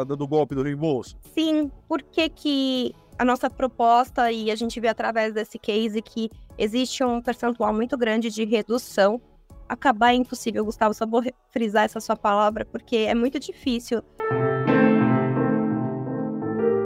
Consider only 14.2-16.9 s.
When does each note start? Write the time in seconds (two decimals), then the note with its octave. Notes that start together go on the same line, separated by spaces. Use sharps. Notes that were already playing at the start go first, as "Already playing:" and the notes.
Already playing: A4
14.31 C3
14.65 D#3 A3 C4
15.01 C3
15.36 D#3 A3 C4
15.71 C3
16.06 D#3 A3 C4
16.41 A2 A4
16.59 G4 A#4